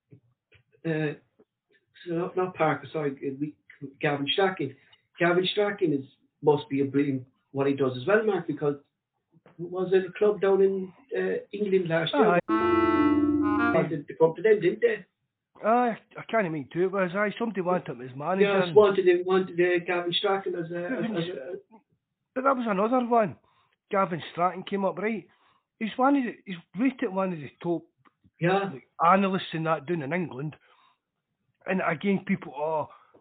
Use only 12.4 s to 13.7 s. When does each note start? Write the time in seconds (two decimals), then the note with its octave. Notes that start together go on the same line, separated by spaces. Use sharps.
12.49 A3 E4
12.61 F4
12.73 E4
12.83 D#4
12.96 D4
13.43 G#3
13.58 A#3